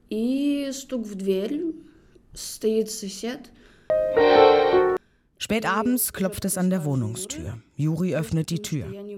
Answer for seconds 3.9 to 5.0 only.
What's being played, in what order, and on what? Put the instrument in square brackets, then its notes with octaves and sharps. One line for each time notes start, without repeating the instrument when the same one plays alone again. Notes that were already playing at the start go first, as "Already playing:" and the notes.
Already playing: [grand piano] C5 D#5
[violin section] D4 F#4 C5 G5 [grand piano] A#4
[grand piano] A4
F#4